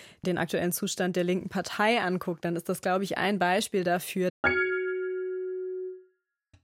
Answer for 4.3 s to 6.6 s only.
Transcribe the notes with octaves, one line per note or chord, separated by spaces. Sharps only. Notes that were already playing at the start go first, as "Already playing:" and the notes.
F#4 F6 G#6 C#7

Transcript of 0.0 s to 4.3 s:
den aktuellen Zustand der linken Partei anguckt, dann ist das, glaube ich, ein Beispiel dafür,